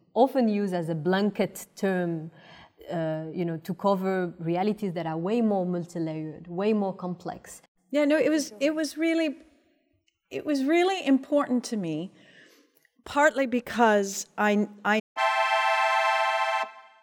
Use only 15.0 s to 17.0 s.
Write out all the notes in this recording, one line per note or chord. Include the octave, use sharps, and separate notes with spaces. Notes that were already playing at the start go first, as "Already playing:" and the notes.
E5 G5 A5 C6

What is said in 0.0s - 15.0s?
often use as a blanket term you know to cover realities that are way more multi-layered way more complex. Yeah, no, it was it was really it was really important to me, partly because I I